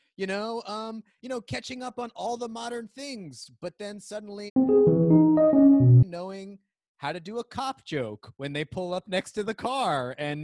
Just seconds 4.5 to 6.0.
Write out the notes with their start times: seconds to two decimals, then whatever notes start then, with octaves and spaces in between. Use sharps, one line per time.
4.56 C4
4.69 G#4
4.87 E3
5.10 D#4
5.37 D#5
5.53 C#4
5.80 B2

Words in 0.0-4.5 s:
you know, um, you know, catching up on all the modern things, but then suddenly